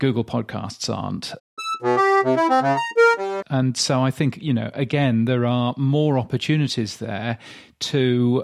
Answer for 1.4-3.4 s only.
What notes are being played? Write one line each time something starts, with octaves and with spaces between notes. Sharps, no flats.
E6
B2
G4
C3
E4
C4
C#3
A#5
A#4
G3